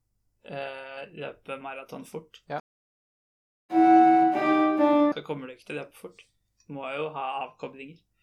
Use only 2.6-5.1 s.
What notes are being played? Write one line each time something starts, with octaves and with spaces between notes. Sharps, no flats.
E4 F#5
D#4 G4
D4